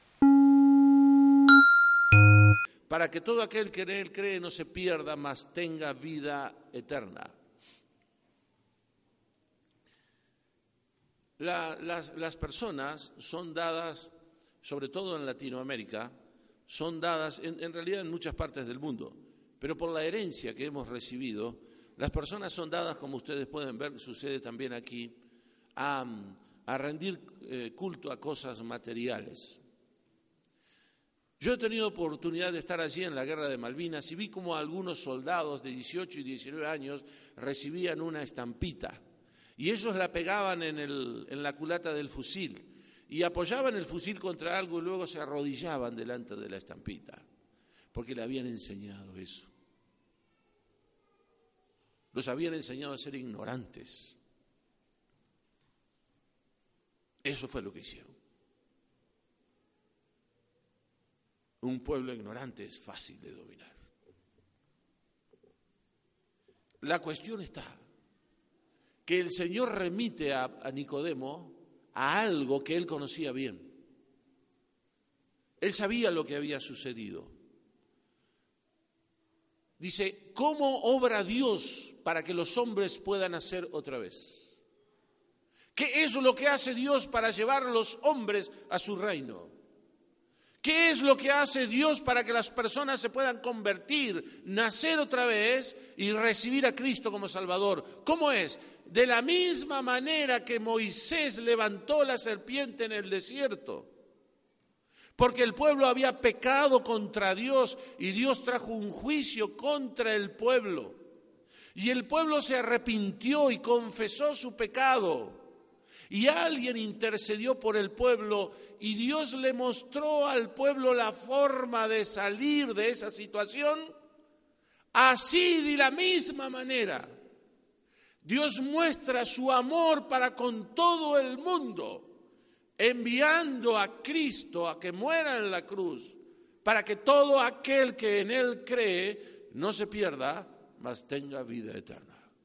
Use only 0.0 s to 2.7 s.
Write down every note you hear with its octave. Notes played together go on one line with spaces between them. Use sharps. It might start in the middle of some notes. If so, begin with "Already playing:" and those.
C#4
F6
G#2 D#7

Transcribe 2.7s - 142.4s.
para que todo aquel que en Él cree no se pierda, mas tenga vida eterna. las, personas son dadas, sobre todo en Latinoamérica, son dadas en, realidad en muchas partes del mundo, pero por la herencia que hemos recibido, las personas son dadas, como ustedes pueden ver, sucede también aquí, a, rendir eh, culto a cosas materiales. Yo he tenido oportunidad de estar allí en la guerra de Malvinas y vi como algunos soldados de 18 y 19 años recibían una estampita y ellos la pegaban en, en la culata del fusil y apoyaban el fusil contra algo y luego se arrodillaban delante de la estampita porque le habían enseñado eso. Los habían enseñado a ser ignorantes. Eso fue lo que hicieron. Un pueblo ignorante es fácil de dominar. La cuestión está que el Señor remite a, Nicodemo a algo que él conocía bien. Él sabía lo que había sucedido. Dice, ¿cómo obra Dios para que los hombres puedan hacer otra vez? ¿Qué es lo que hace Dios para llevar a los hombres a su reino? ¿Qué es lo que hace Dios para que las personas se puedan convertir, nacer otra vez y recibir a Cristo como Salvador? ¿Cómo es? De la misma manera que Moisés levantó la serpiente en el desierto, porque el pueblo había pecado contra Dios y Dios trajo un juicio contra el pueblo. Y el pueblo se arrepintió y confesó su pecado. Y alguien intercedió por el pueblo y Dios le mostró al pueblo la forma de salir de esa situación. Así de la misma manera, Dios muestra su amor para con todo el mundo, enviando a Cristo a que muera en la cruz, para que todo aquel que en Él cree no se pierda, mas tenga vida eterna.